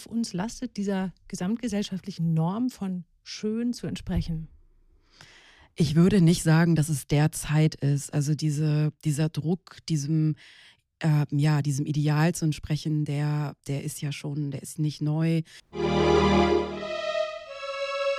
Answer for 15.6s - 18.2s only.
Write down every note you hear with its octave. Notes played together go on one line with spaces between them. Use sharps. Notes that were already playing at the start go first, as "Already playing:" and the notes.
D#2 G3 F4 G#4 B5 D6
D#5 E5
C#5 E6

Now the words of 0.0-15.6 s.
uns lastet, dieser gesamtgesellschaftlichen Norm von schön zu entsprechen? Ich würde nicht sagen, dass es derzeit ist. Also diese, dieser Druck, diesem äh, ja, diesem Ideal zu entsprechen, der, der ist ja schon, der ist nicht neu.